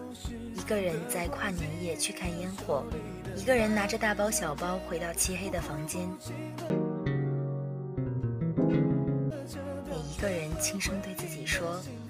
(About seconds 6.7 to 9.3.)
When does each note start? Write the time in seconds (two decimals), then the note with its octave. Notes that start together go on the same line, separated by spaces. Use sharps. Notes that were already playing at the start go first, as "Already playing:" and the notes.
Already playing: D#3 F#3 A#3 D#4 G4
7.06 C#3
7.98 C3
8.06 B2
8.23 A#2
8.41 E3
8.57 D#3 E3 G#3 C4
8.74 D3
8.91 C#3
9.07 C#3